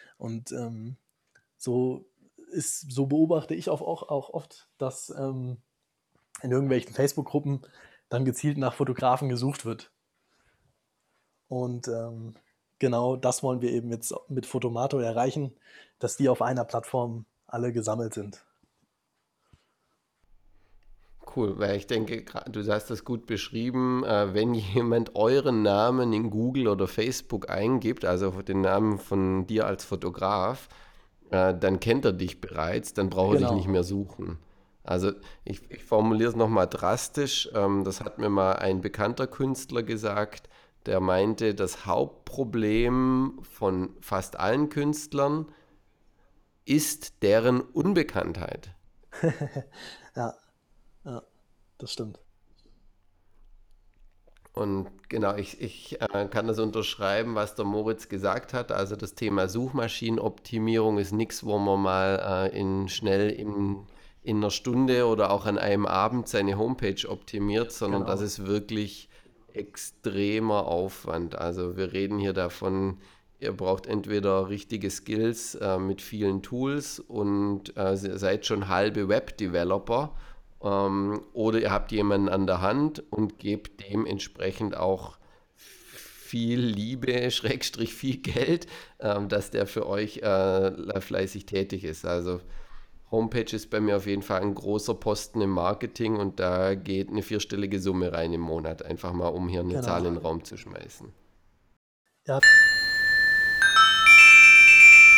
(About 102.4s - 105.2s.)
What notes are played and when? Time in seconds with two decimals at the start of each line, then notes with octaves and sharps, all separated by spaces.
102.43 A6
103.62 G6
103.76 E6
104.06 D7
104.18 E7
104.31 D7
104.43 E7
104.55 D7
104.68 E7
104.80 D7
104.92 E7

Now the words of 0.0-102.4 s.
Und ähm, so ist, so beobachte ich auch, auch, oft, dass ähm, in irgendwelchen Facebook-Gruppen dann gezielt nach Fotografen gesucht wird. Und ähm, genau das wollen wir eben jetzt mit Fotomato erreichen, dass die auf einer Plattform alle gesammelt sind. Cool, weil ich denke, du hast das gut beschrieben, äh, wenn jemand euren Namen in Google oder Facebook eingibt, also den Namen von dir als Fotograf, äh, dann kennt er dich bereits, dann braucht er dich nicht Genau, mehr suchen. Also ich, ich formuliere es nochmal drastisch, ähm, das hat mir mal ein bekannter Künstler gesagt, der meinte, das Hauptproblem von fast allen Künstlern ist deren Unbekanntheit. ja, ja, das stimmt. Und genau, ich, ich äh, kann das unterschreiben, was der Moritz gesagt hat. Also das Thema Suchmaschinenoptimierung ist nichts, wo man mal äh, in, schnell in, in einer Stunde oder auch an einem Abend seine Homepage optimiert, sondern das Genau, ist wirklich extremer Aufwand. Also wir reden hier davon, ihr braucht entweder richtige Skills äh, mit vielen Tools und äh, seid schon halbe Web-Developer ähm, oder ihr habt jemanden an der Hand und gebt dementsprechend auch viel Liebe, Schrägstrich viel Geld, ähm, dass der für euch äh, fleißig tätig ist. Also Homepage ist bei mir auf jeden Fall ein großer Posten im Marketing und da geht eine vierstellige Summe rein im Monat, einfach mal um hier eine Zahl genau. in den Raum zu schmeißen. Ja,